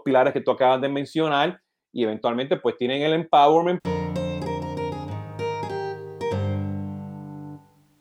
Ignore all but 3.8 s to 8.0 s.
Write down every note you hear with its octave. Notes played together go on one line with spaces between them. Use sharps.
F2 D3 A#4
C5
G#4
A#4
A#4
A#4
G#4
G#2 D#3
A#4
G#4
G4
A#4
G2 D3 C5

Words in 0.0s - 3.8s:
pilares que tú acabas de mencionar, y eventualmente, pues tienen el empowerment